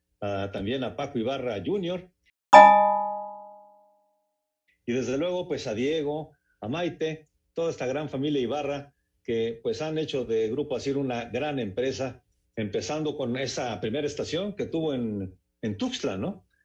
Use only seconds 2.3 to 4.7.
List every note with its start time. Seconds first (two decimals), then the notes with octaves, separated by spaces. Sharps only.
2.53 D#5 G#5 A5 B5 D#6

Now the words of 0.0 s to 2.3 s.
a, también a Paco Ibarra Jr.,